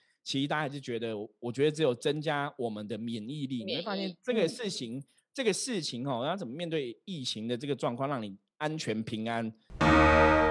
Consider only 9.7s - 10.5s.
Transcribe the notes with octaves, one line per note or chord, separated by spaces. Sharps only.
D#2 A#4 D#5